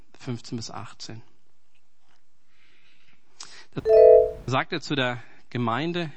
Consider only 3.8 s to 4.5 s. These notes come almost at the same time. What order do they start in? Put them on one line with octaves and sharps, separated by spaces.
A4 E5 D#5 B4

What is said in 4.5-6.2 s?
sagt er zu der Gemeinde